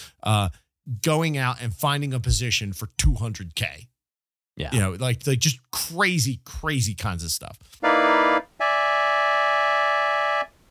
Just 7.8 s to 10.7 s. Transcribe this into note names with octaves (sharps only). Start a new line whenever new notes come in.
A#3 D#4 E4 B4 D5 F5
D5 E5 G#5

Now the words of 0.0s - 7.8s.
uh going out and finding a position for 200k. Yeah. You know, like like just crazy crazy kinds of stuff.